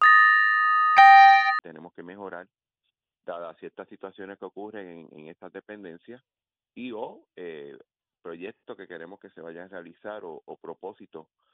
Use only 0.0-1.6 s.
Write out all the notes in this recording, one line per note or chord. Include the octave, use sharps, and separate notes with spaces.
D#6 A6 A#6
G5 A#6